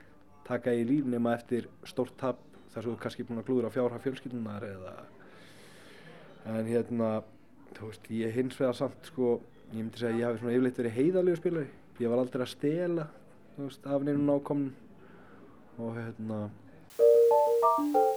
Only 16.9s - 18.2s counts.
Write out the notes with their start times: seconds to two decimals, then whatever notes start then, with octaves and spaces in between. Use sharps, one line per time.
16.99 A#4 D5
17.15 A#4
17.31 D5 A5
17.47 A#4
17.62 E5 A#5 D6
17.78 D4
17.94 A4 C5 G5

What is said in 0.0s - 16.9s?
taka í líf nema eftir stórt tap þar sem þú kannski búin að glúðra fjárhag fjölskyldunar eða en hérna þú veist ég hins vegar samt sko ég myndi segja að ég hafi svona yfirleitt verið heiðalegu spilari. Ég var aldrei að stela þú veist af neinum nákomnum. Og hérna